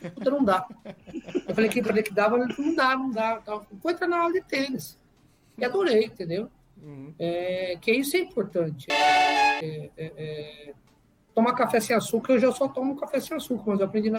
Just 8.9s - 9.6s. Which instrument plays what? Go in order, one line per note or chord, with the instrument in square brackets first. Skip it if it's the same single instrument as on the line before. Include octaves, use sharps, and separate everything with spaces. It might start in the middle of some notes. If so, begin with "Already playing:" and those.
Already playing: [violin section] D4 F#4 A4 F5 A5
[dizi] F#5
G#5